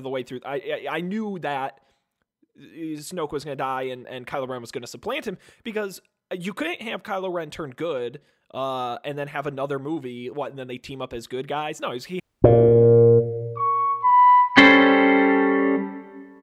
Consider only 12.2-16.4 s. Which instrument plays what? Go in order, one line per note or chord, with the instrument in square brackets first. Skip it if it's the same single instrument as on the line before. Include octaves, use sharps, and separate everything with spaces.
[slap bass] A#2
[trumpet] C#6
B5
[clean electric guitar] G3 C#4 A4 C5